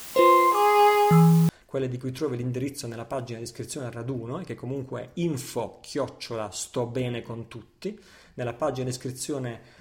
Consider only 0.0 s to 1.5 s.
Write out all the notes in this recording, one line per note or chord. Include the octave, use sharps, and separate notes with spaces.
F4 B4 C5 C6
G#4 D6
E3 E6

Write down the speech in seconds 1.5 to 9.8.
quelle di cui trovi l'indirizzo nella pagina di iscrizione al raduno, che comunque è info chiocciola sto bene con tutti. Nella pagina di iscrizione